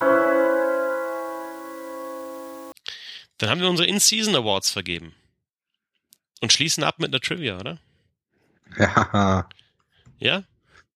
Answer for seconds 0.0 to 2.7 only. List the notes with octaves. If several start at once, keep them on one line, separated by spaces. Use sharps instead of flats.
C#4 E4 B4 C5